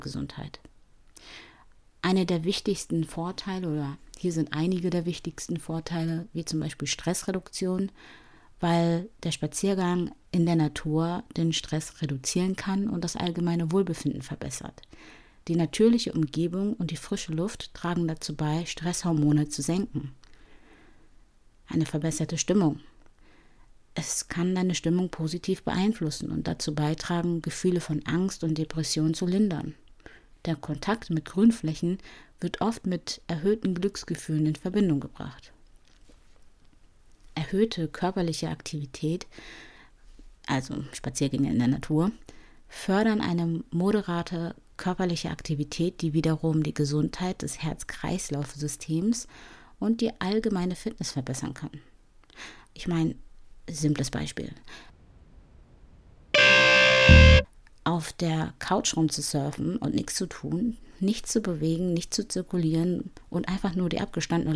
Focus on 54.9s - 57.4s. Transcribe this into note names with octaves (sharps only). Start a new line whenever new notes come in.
C5 D5
D#1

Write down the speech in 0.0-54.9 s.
Gesundheit. Eine der wichtigsten Vorteile, oder hier sind einige der wichtigsten Vorteile, wie zum Beispiel Stressreduktion, weil der Spaziergang in der Natur den Stress reduzieren kann und das allgemeine Wohlbefinden verbessert. Die natürliche Umgebung und die frische Luft tragen dazu bei, Stresshormone zu senken. Eine verbesserte Stimmung, es kann deine Stimmung positiv beeinflussen und dazu beitragen, Gefühle von Angst und Depression zu lindern. Der Kontakt mit Grünflächen wird oft mit erhöhten Glücksgefühlen in Verbindung gebracht. Erhöhte körperliche Aktivität, also Spaziergänge in der Natur, fördern eine moderate körperliche Aktivität, die wiederum die Gesundheit des Herz-Kreislauf-Systems und die allgemeine Fitness verbessern kann. Ich meine, simples Beispiel.